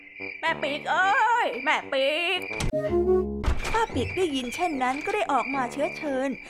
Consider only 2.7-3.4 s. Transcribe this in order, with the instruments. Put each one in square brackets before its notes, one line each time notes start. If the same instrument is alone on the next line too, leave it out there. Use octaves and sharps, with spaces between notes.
[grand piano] C#3 [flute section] D#5
[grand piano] C#2 [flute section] F4
[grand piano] G#3 [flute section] F#4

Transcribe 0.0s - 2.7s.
แม่ปีกเอ้ย แม่ปีก